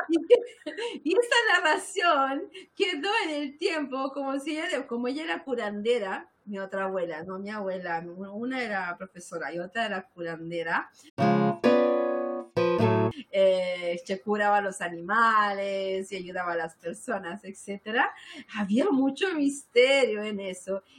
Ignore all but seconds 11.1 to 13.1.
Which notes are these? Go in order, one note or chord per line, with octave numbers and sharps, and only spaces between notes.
C#3 F3 G#3
B3 C#4 F4 B4 C#5 D5
F3 B4
A2 F#3 A3 A4